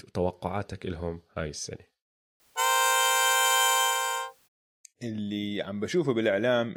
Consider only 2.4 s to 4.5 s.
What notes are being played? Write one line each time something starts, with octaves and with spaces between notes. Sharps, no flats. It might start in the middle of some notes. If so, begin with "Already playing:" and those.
A#4 C5 G5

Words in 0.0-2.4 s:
وتوقعاتك لهم هاي السنة.